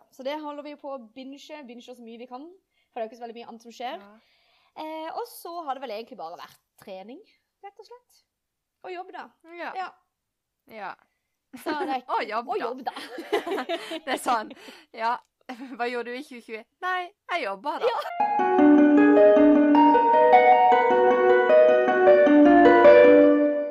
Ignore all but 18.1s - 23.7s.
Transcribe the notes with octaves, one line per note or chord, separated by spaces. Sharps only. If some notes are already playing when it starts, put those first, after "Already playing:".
Already playing: F5
G#5
F#4
D4
D4
G#4
D#5
D4
D4
A#5
B4
D#5
F#5
A#5
B4
F#4
F#4
B4
D#5
F#4
F#4
D5
D4
F4
B4
D5
D4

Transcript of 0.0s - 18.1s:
Så det holder vi på å binge, binge så mye vi kan. For det er jo ikke så veldig mye annet som skjer. Ja. Eh, og så har det vel egentlig bare vært trening, rett og slett. Og jobb, da. Ja. Ja. ja. Så det er ikke... Og jobb, Og jobb, da. Det er sånn Ja, hva gjorde du i 2020? Nei, jeg jobba, da.